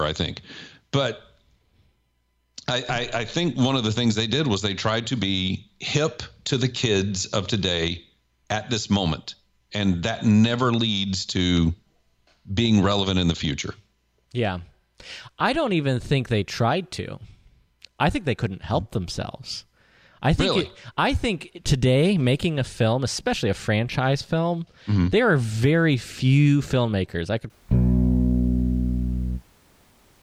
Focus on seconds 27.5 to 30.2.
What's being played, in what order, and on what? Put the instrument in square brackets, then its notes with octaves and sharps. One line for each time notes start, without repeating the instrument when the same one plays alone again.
[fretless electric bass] B1 B2